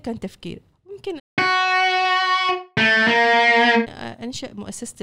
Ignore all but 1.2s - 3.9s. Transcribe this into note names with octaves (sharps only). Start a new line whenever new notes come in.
F#4
A3
A#3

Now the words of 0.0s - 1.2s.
كان تفكير ممكن